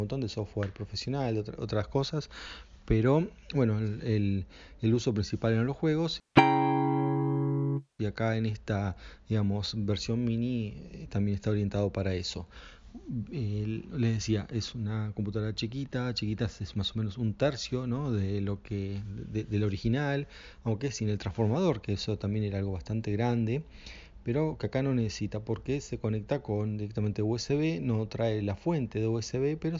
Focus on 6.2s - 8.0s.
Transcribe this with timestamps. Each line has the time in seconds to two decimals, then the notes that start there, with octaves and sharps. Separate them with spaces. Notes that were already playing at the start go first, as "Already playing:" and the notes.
6.37 C#3 C#4 E4 G#4 G5 A#5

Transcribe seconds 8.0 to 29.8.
y acá en esta, digamos, versión mini eh, también está orientado para eso. les decía, es una computadora chiquita, chiquita es más o menos un tercio ¿no? de lo que de, del original, aunque sin el transformador, que eso también era algo bastante grande pero que acá no necesita porque se conecta con directamente USB, no trae la fuente de USB, pero